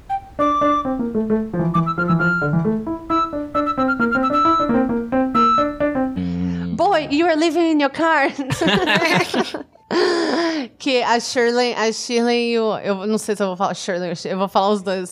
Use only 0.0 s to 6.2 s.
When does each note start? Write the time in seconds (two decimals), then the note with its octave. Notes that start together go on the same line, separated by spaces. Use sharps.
0.10 G5
0.39 D4 D6
0.61 D4
0.85 C4
0.99 A#3
1.15 A3
1.30 A3
1.53 F3
1.59 E3
1.74 E3 D6
1.86 E6
1.98 F3 F6
2.08 E3 E6
2.19 F3 F6
2.42 D3
2.53 E3
2.65 A3
2.87 E4
3.10 E4 E6
3.33 D4
3.55 D4 E6
3.66 E6
3.78 C4 E6
3.88 F6
3.99 A#3 F6
4.11 F6
4.15 C4
4.23 E6
4.30 D4
4.33 E6
4.45 E4
4.60 D4
4.69 A#3
4.74 C4
4.89 A#3
5.12 C4
5.35 A#3 E6
5.58 D4
5.80 D4
5.95 C4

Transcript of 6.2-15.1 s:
Hum, Boy, you are living in your car. que a Shirley, a Shirley e o. Eu não sei se eu vou falar Shirley, ou Shirley, eu vou falar os dois